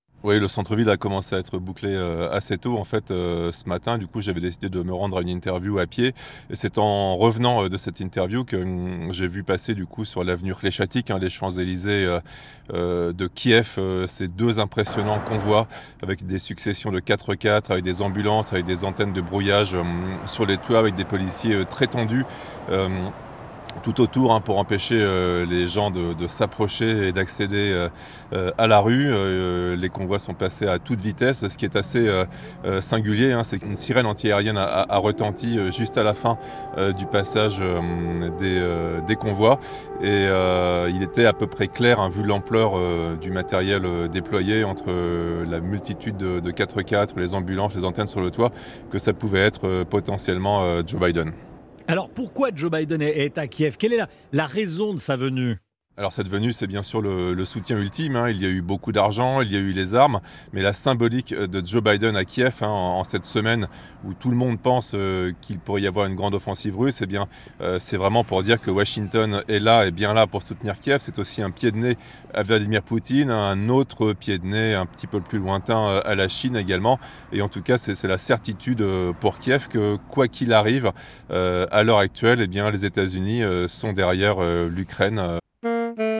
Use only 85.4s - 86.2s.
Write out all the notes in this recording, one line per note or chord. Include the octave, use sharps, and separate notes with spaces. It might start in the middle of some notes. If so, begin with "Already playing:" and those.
A#3
A3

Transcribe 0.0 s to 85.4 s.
oui, le centre-ville a commencé à être bouclé euh, assez tôt en fait euh, ce matin. Du coup, j'avais décidé de me rendre à une interview à pied. Et c'est en revenant euh, de cette interview que hum, j'ai vu passer du coup sur l'avenue Khlechatik, hein, les Champs-Élysées de Kiev, ces deux impressionnants convois avec des successions de 4x4, avec des ambulances, avec des antennes de brouillage hum, sur les toits, avec des policiers très tendus tout autour hein, pour empêcher euh, les gens de, s'approcher et d'accéder euh, euh, à la rue. les convois sont passés à toute vitesse, ce qui est assez singulier. Hein, c'est qu'une sirène antiaérienne a, a, retenti juste à la fin du passage des, convois. Et il était à peu près clair, hein, vu l'ampleur du matériel déployé entre la multitude de, de 4x4, les ambulances, les antennes sur le toit, que ça pouvait être potentiellement Joe Biden. Alors pourquoi Joe Biden est à Kiev? Quelle est la, raison de sa venue? Alors cette venue, c'est bien sûr le, soutien ultime. Hein. Il y a eu beaucoup d'argent, il y a eu les armes, mais la symbolique de Joe Biden à Kiev hein, en, cette semaine où tout le monde pense euh, qu'il pourrait y avoir une grande offensive russe, eh bien, euh, c'est vraiment pour dire que Washington est là et bien là pour soutenir Kiev. C'est aussi un pied de nez à Vladimir Poutine, un autre pied de nez un petit peu plus lointain euh, à la Chine également. Et en tout cas, c'est la certitude pour Kiev que quoi qu'il arrive, à l'heure actuelle, eh bien, les États-Unis sont derrière l'Ukraine